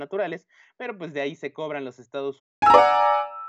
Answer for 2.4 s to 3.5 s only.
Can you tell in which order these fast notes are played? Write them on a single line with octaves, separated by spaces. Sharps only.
G#5 E6 A#5 D5 F#5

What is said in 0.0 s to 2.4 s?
naturales, pero pues de ahí se cobran los Estados